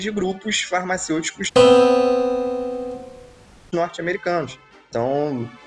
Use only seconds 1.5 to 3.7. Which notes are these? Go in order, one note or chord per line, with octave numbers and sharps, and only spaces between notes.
B3 C4 E5 B5